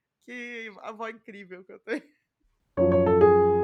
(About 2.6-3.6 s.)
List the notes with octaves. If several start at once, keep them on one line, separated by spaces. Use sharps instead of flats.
F#2 F3 C#5
C#5
A4
G#4